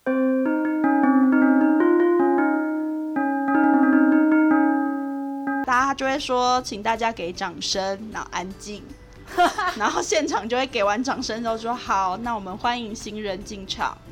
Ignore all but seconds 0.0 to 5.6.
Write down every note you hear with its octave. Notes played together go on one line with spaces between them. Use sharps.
C4 C5
D#4
D#4
C#4
C4
C4
D#4
C#4
D#4
F4
F4
C#4
D#4
C#4
C#4
D#4
C#4
C4
C#4
D#4
D#4
D#4
C#4
C#4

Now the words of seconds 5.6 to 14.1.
大家就会说，请大家给掌声，然后安静。然后现场就会给完掌声之后说好，那我们欢迎新人进场，